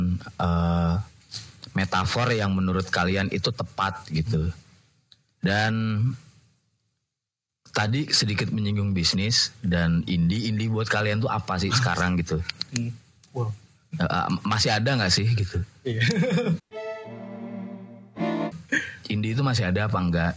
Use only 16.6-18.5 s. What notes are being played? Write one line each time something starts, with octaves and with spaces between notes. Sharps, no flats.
A4 E5
A#2 G3
E3 A3 D4 D#4 F4 F#4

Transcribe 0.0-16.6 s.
eh, metafor yang menurut kalian itu tepat gitu dan tadi sedikit menyinggung bisnis dan indie indie buat kalian tuh apa sih sekarang gitu Wow. Eh, masih ada nggak sih gitu Iya.